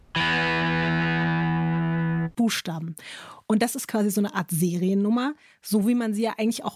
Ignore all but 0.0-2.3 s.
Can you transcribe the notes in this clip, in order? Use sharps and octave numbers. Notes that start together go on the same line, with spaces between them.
E3 B3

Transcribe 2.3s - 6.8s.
Buchstaben. Und das ist quasi so eine Art Seriennummer, so wie man sie ja eigentlich auch